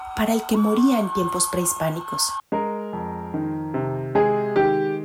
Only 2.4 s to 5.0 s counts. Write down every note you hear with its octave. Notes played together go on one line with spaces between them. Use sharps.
G#3 A#4
F2
D#3
C3
G#3 G#4
D#3 G4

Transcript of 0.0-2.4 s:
para el que moría en tiempos prehispánicos.